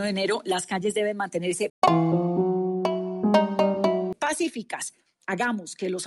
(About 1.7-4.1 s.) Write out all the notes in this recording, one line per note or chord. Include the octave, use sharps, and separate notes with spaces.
F#4
E3 F4
F3
F#3
E4
G#3
G3 D#4
G3 D#4
G3
F#3 E4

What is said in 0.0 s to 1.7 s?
de enero, las calles deben mantenerse